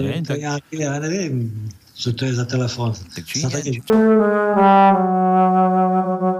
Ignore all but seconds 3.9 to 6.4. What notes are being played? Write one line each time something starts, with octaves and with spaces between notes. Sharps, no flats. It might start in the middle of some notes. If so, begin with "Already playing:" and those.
Already playing: A3
G#3
G3
F#3
F#3
F#3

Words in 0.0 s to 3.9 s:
Ne, to tak- nějaký, já nevím, co to je za telefon. Číňani-